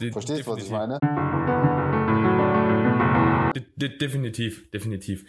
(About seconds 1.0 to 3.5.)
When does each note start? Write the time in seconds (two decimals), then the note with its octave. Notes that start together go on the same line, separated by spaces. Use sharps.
1.02 D3
1.17 F#1
1.32 E2
1.47 B3
1.63 D3
1.78 F#1
1.93 A3
2.08 A2
2.24 F#3
2.39 D4
2.54 A3
2.69 A2
2.85 B2
3.00 F#1
3.15 E2